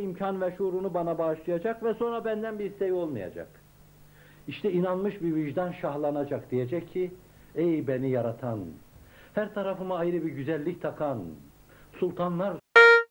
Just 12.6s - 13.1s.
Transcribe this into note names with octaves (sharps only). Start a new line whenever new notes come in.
A#4